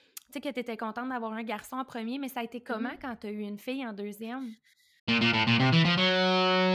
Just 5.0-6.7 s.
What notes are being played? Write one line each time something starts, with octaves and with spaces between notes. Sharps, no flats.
A#2
A#2
A2
A#2
C3
E3
F3
F#3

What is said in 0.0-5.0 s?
tu sais, que tu étais contente d'avoir un garçon en premier, mais ça a été comment mm-hmm. quand tu as eu une fille en deuxième?